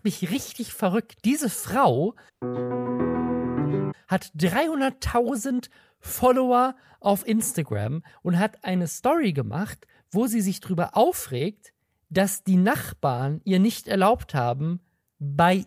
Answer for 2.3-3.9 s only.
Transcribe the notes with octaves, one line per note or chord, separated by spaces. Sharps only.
B2
B2
B3
B3
E2
B3
B3
B2
D3
G3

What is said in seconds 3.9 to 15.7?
hat 300.000 Follower auf Instagram und hat eine Story gemacht, wo sie sich darüber aufregt, dass die Nachbarn ihr nicht erlaubt haben, bei